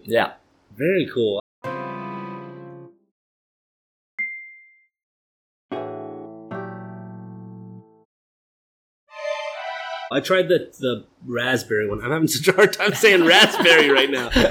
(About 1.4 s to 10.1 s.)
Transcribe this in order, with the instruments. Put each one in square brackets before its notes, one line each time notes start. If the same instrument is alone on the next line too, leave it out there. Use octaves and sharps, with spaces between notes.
[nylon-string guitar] C#3 F3 [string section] G3 G#3 E4 [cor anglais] B3 [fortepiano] C4 C5
[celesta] C7
[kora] A2 E3 [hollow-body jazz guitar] D4 F#4 G#4
[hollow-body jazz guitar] A#2 F#3 [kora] A3 G4
[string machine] D5 D#5 A5 C6 D6 C7
E5 F#5 G5 B5